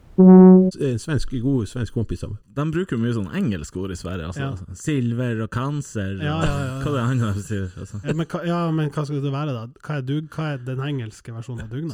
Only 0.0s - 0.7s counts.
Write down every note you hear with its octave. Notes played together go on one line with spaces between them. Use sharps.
F#3